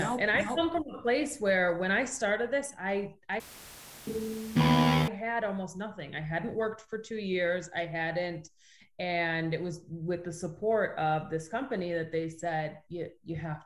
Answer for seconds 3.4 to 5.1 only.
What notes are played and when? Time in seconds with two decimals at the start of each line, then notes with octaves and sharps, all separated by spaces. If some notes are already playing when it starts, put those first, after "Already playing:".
4.07 A3
4.56 D#2 B3 B5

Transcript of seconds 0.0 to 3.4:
Now, and I now, come from a place where when I started this, I I